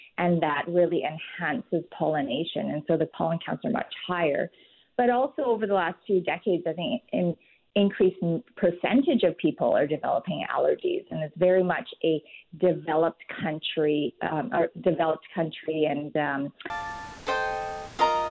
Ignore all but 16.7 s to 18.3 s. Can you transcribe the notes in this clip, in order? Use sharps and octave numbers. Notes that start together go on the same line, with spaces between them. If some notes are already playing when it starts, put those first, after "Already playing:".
Already playing: D5 F5 A5
A4 C5 D#5 G5
F4 A#4 D#5 A#5